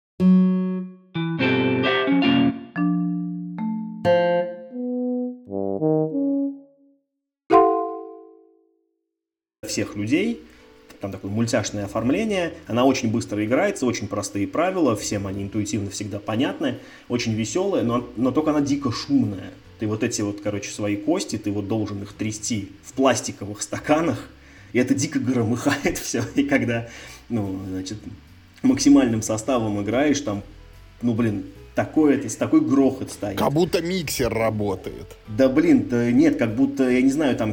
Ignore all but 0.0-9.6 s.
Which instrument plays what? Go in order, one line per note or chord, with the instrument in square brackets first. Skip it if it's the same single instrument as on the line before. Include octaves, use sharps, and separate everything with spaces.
[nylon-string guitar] F#3
[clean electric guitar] E3
G2 B2 C4 F4 G4 A4
G4 C5 E5 F#5
F3 C#4
C2 F#2 A#3 C#4 F4 F5
[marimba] F3 D4
A3
[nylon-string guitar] F3
[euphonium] B3
G2
D#3
C#4
[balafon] E4 G4 A4 F5 F#5 C6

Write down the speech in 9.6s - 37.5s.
всех людей, там такое мультяшное оформление, она очень быстро играется, очень простые правила, всем они интуитивно всегда понятны, очень веселая, но, но только она дико шумная. Ты вот эти вот, короче, свои кости, ты вот должен их трясти в пластиковых стаканах, и это дико громыхает все, и когда, ну, значит, максимальным составом играешь, там, ну, блин, такой, это, такой грохот стоит. Как будто миксер работает. Да блин, да нет, как будто, я не знаю, там